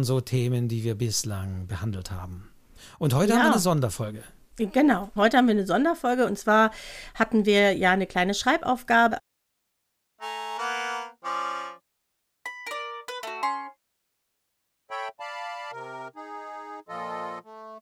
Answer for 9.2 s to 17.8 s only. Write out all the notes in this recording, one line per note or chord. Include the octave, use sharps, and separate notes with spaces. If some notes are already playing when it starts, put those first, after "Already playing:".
A3 G#5 A#5
A#3 B3 F#5
F3 C#4 D5
B5
A#4 D5
B4
A3 F#4
C#4 C6 C#6
A4 C#5 E5 G5 B5
D5 F5 A5 B5
C3 A#4
D#4 G#4
A#2 F3 F4 A4 D#5
A3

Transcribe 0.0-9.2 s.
so Themen, die wir bislang behandelt haben. Und heute ja. haben wir eine Sonderfolge. Genau, heute haben wir eine Sonderfolge und zwar hatten wir ja eine kleine Schreibaufgabe